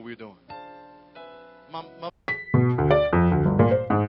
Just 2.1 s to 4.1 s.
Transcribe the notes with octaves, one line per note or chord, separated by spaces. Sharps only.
B6
B2
D2
D5
F2
D2
G1
A#2
C5
G#2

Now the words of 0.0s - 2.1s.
we were doing. My, my